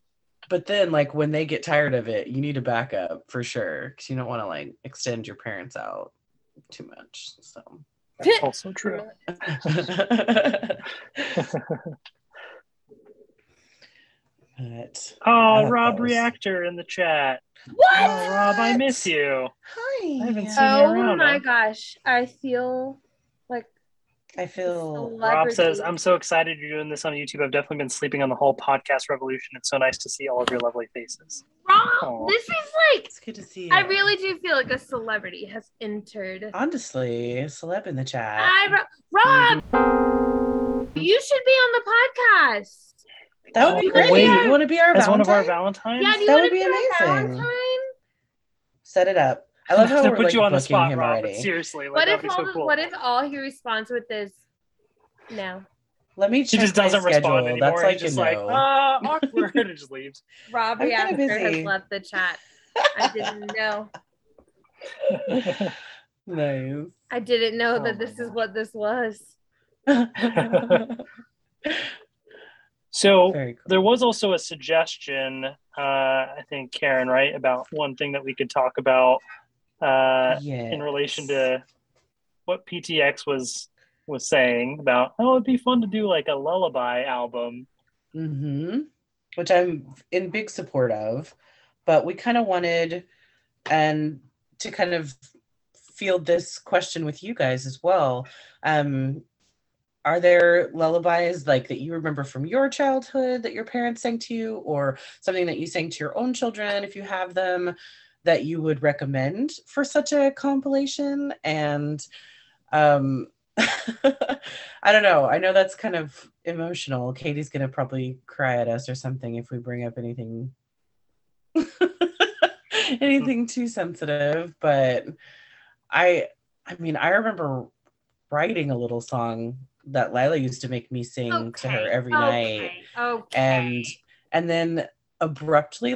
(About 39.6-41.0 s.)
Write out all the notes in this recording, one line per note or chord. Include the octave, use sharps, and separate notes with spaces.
B3 C4 G#4 A#4 C5